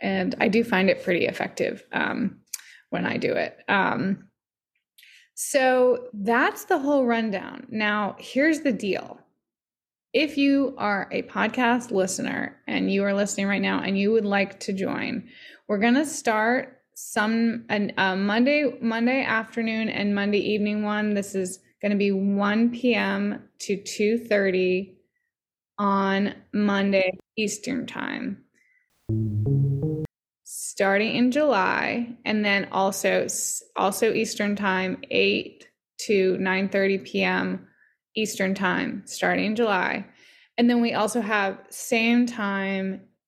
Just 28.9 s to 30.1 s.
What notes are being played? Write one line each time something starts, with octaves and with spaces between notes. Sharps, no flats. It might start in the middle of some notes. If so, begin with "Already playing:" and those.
A2
G#2
C#3
D#3